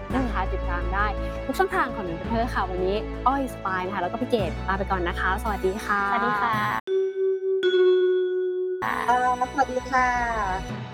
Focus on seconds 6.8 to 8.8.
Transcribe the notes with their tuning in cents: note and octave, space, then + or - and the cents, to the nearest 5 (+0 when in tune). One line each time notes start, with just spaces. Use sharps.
F#4 +45
F#4 -15